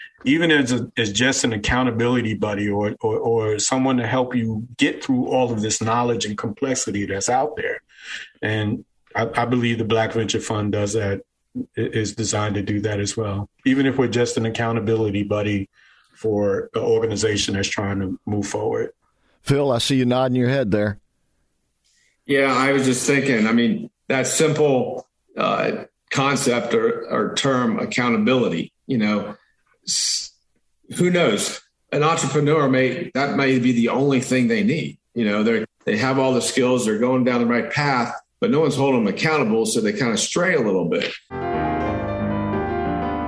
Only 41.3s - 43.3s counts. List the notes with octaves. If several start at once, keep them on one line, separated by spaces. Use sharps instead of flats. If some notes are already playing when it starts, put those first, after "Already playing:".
Already playing: F1 G4
F4
D#2 D#3
G#4
C5
G#1 D5
D5
G#2 D#3
B4
D#2 G4
F4
D3 F3 D4
B3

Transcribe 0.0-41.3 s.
even as a, as just an accountability buddy or, or or someone to help you get through all of this knowledge and complexity that's out there, and I, I believe the Black Venture Fund does that is designed to do that as well. Even if we're just an accountability buddy for an organization that's trying to move forward. Phil, I see you nodding your head there. Yeah, I was just thinking. I mean, that simple uh, concept or, or term accountability. You know, who knows? An entrepreneur may that may be the only thing they need. You know, they they have all the skills, they're going down the right path, but no one's holding them accountable, so they kind of stray a little bit.